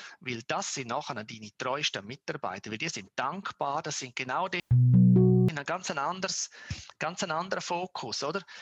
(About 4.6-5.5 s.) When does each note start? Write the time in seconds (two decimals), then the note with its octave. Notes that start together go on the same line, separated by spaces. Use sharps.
4.71 B2
4.94 F#3
5.16 F#4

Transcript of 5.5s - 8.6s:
ein ganz, anderes, ganz ein anderer Fokus, oder?